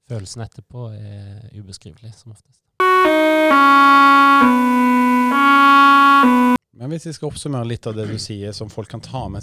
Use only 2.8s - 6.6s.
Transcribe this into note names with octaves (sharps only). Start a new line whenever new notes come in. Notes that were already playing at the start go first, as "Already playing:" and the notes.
Already playing: F#4
D#4
C#4
B3
C#4
B3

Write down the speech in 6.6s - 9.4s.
Men hvis vi skal oppsummere litt av det du sier som folk kan ta med